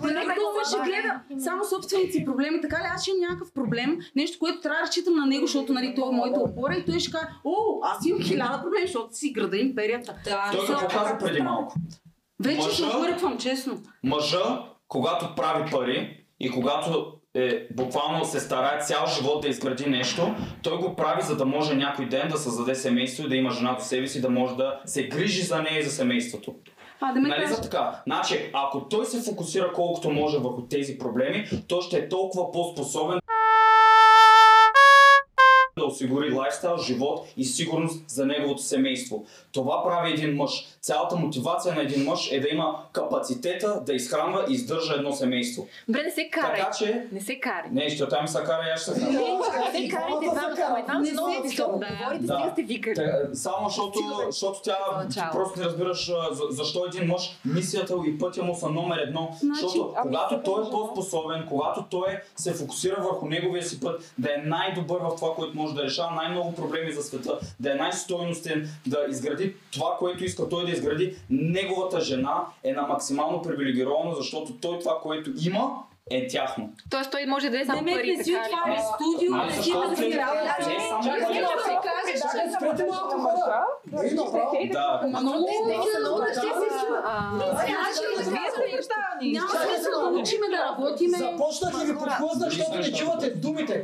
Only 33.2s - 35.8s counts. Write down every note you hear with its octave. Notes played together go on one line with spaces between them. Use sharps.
A4
C#5
C5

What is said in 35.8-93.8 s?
да осигури лайфстайл, живот и сигурност за неговото семейство. Това прави един мъж. Цялата мотивация на един мъж е да има капацитета да изхранва и издържа едно семейство. Добре, не се карай. Така че, Не се карай. не, ще там се кара и аз ще се кара. Не се карайте двамата, ама двамата Не много се високо да. стига сте викали. Само защото, защото тя просто не разбираш защо един мъж мисията и пътя му са номер едно. Значи, защото когато той е по-способен, когато той се фокусира върху неговия си път, да е най-добър в това, което може да решава най-много проблеми за света, да е най-стойностен, да изгради това, което иска той да изгради, неговата жена е на максимално привилегирована, защото той това, което има, е тяхно. Тоест той може да е само пари, така ли? отваряш студио, А, не си защото да си работа. не само пари. да се Чакай, каже, спрете малко хора. Да. Много Те са много Да. Няма смисъл да учиме да работиме. Започнах и ви подхлъзнах, защото не чувате думите.